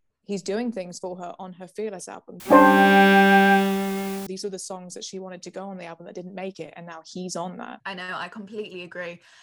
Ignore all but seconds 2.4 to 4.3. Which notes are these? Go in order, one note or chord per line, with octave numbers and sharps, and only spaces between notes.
G3 C#4 D4 C5 G5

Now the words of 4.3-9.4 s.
These are the songs that she wanted to go on the album that didn't make it, and now he's on that. I know, I completely agree.